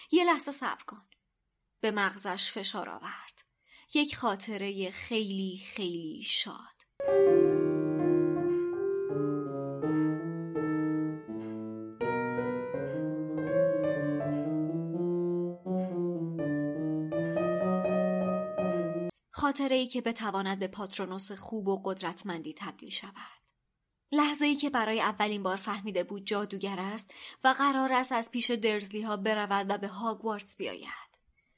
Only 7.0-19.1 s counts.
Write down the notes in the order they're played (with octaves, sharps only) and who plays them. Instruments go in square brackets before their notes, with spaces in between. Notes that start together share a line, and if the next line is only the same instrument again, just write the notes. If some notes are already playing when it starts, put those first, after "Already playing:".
Already playing: [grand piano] C#5
G4
[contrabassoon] D#3 [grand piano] F4
[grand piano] F4
F4
F4
G4
[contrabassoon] D3 [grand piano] G#4
[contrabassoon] C#3
[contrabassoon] D#3 [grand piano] A4
[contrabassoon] E3
[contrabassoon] D#3 [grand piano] A4
[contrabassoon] A2
[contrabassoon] B2 [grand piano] A#4
[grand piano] B4
[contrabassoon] C#3 [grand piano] C5
[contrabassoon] D#3
D#3
D#3
[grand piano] C5
[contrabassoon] E3 [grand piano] C#5
[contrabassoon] D#3
[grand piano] D5
[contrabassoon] D3
[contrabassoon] D3 [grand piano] E5
[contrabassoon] D#3
E3
F3
F#3
F3
E3
[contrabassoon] D3 [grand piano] D5
[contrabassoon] D#3
[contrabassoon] E3 [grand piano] D5
[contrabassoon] F3 [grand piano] D#5
[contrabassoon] F#3 [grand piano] D#5
[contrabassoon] F#3 [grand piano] D#5
[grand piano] D#5
[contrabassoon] F#3 [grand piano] D#5
[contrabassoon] F3
E3
F3